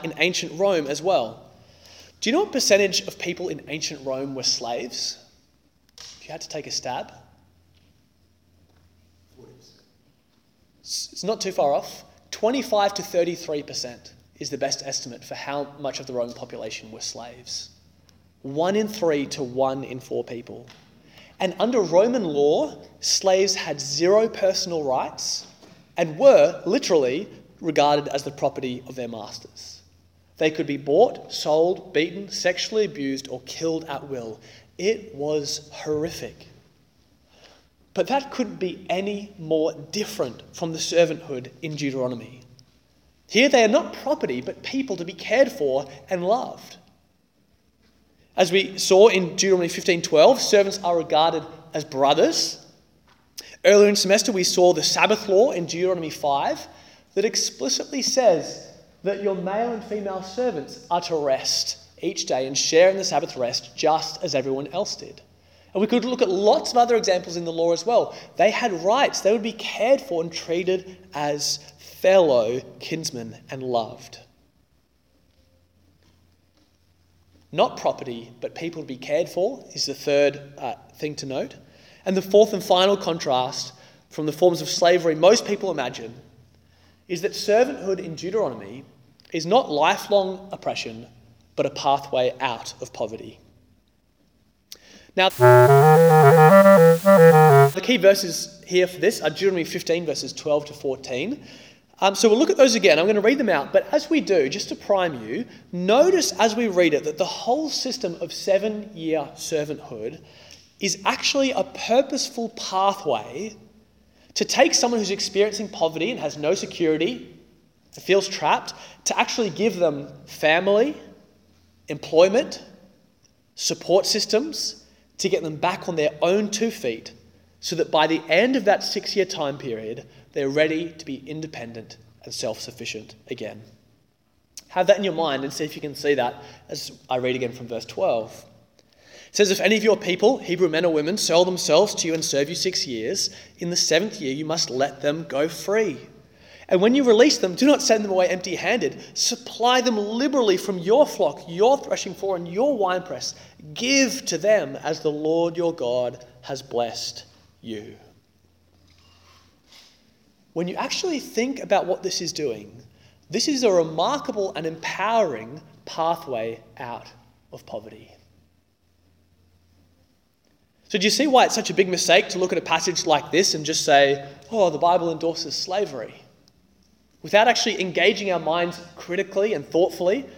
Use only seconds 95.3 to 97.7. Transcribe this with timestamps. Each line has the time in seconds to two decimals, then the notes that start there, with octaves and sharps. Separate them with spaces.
95.41 B2
95.68 C#3
95.82 D#3
95.96 E3
96.10 D#3
96.23 C#3
96.31 E3
96.37 D#3
96.50 G3
96.63 G3
96.77 E3
97.05 G3
97.18 E3
97.32 D#3
97.49 C#3